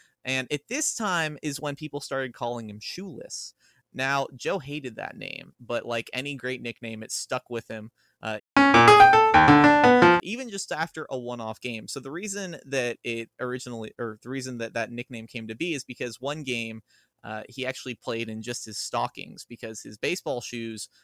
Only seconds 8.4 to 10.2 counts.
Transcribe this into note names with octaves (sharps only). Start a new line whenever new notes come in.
C#4
A#2
G#4
G5
A4
D#2
D3
D4
B3
F3